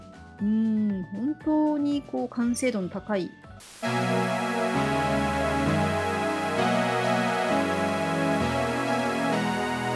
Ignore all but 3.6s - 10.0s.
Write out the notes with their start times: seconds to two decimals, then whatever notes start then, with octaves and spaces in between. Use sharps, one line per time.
3.82 B2 F#3 A#3 E5 G#5
4.74 D#2 C#3 G#3 C#4
5.66 F#2 D#3 G#3
6.57 B2 F#3 A#3 D#5 F#5
7.02 E5 G#5
7.49 F#2 E3 G#3 C#4
8.39 E2 B2 A#3 C#4 E5 G#5
8.86 E5 G#5
9.31 E2 B2 G#3 F#5 A#5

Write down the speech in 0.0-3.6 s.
うん、本当にこう完成度の高い、